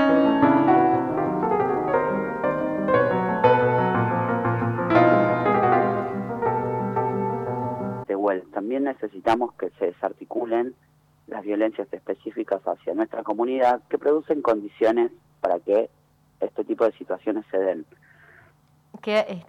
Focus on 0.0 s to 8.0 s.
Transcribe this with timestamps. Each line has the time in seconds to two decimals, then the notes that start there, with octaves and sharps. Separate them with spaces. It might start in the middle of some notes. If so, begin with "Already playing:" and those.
Already playing: C#4 D#4
0.09 E3
0.26 A3
0.42 C#3 D4 E4
0.60 C#3
0.67 E4 F#4
0.76 E3
0.93 C3
1.10 D#3
1.17 F4 G4
1.26 F#3
1.42 A#3 A4
1.51 G#4
1.60 C3 G4
1.69 F#4 G#4
1.76 D#3
1.88 C#5
1.93 D#3 A#4 C5
2.10 G3
2.27 A#3
2.44 D#3 C5 D5
2.61 D#3
2.78 G3
2.88 C5
2.94 B2 B4 C#5
3.11 F#3
3.28 A3
3.44 B2 A4 B4
3.62 B2
3.78 F#3
3.95 A#2
4.11 F3
4.28 A#3
4.45 A#2
4.62 A#2
4.78 F3
4.90 E4
4.95 B2 D#4 F4
5.12 G#3
5.29 B2
5.46 G#3 G#4
5.54 G4
5.62 B2 F#4
5.72 F4 G4
5.80 G#3
5.95 B2
6.13 G3
6.29 A#3
6.42 A#4
6.45 B2 G4 A4
6.63 B2
6.80 G3
6.96 B2 G4 A4
7.12 G3
7.30 A#3
7.46 B2
7.64 B2
7.80 G3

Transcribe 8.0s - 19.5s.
Tehuel, también necesitamos que se desarticulen las violencias específicas hacia nuestra comunidad que producen condiciones para que este tipo de situaciones se den. Que